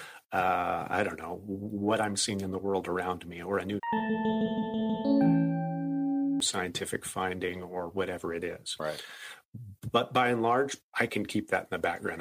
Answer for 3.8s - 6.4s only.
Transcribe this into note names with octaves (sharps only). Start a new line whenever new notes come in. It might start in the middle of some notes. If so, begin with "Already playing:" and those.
A#5
A3 A5
A3
A3
A3
A3
A3
A3
C#4
E3 G5